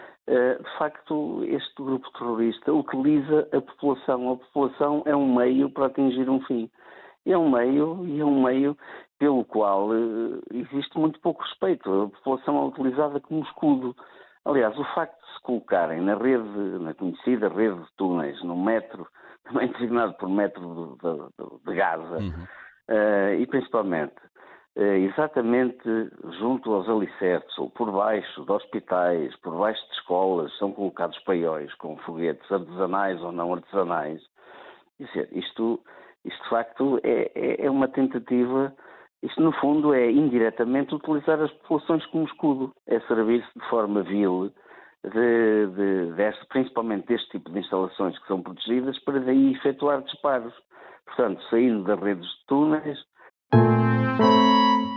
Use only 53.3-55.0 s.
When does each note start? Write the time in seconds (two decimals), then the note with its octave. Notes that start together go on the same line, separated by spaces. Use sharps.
53.53 A#2 A3 C4 G#5
54.19 A3 C4 C#5 A#5 B5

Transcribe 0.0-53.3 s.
Uh, de facto, este grupo terrorista utiliza a população. A população é um meio para atingir um fim é um meio e é um meio pelo qual uh, existe muito pouco respeito. A população é utilizada como escudo. Aliás, o facto de se colocarem na rede, na conhecida rede de túneis, no metro, também designado por metro de, de, de Gaza, uhum. uh, e principalmente uh, exatamente junto aos alicerces, ou por baixo de hospitais, por baixo de escolas, são colocados paióis com foguetes artesanais ou não artesanais. Dizer, isto isto, de facto, é, é, é uma tentativa isto, no fundo, é indiretamente utilizar as populações como escudo. É servir-se de forma vil, de, de, deste, principalmente deste tipo de instalações que são protegidas, para daí efetuar disparos. Portanto, saindo das redes de túneis,